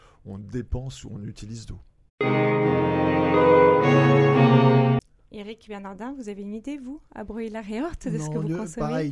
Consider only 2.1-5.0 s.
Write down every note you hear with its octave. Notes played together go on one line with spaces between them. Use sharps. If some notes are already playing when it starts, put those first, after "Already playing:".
C3 D#3 G#3 G#4
F2 D#3
G#4 B4
A2 C#3 B3 C#5
C3 A#3